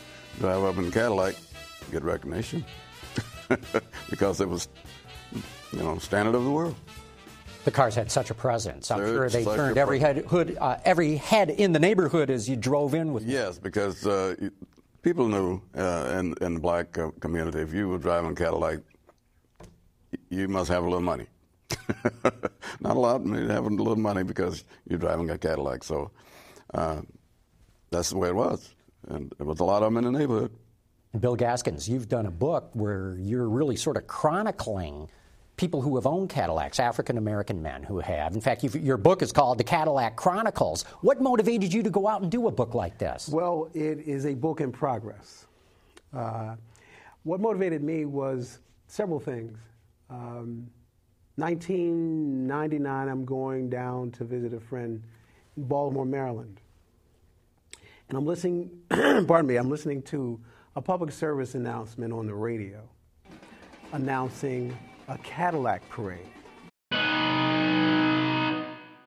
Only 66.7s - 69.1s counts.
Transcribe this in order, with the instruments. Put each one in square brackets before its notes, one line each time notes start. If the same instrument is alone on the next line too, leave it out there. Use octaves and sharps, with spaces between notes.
[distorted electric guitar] D#4 B4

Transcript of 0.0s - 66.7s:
drive up in a Cadillac, get recognition because it was, you know, standard of the world. The cars had such a presence. I'm They're sure they turned every head, hood, uh, every head in the neighborhood as you drove in with. Yes, because uh, people knew uh, in, in the black community if you were driving Cadillac, you must have a little money. Not a lot, maybe having a little money because you're driving a Cadillac. So uh, that's the way it was. And there was a lot of them in the neighborhood. Bill Gaskins, you've done a book where you're really sort of chronicling people who have owned Cadillacs, African American men who have. In fact, your book is called The Cadillac Chronicles. What motivated you to go out and do a book like this? Well, it is a book in progress. Uh, what motivated me was several things. Um, 1999, I'm going down to visit a friend in Baltimore, Maryland. And I'm listening, pardon me, I'm listening to a public service announcement on the radio announcing a Cadillac parade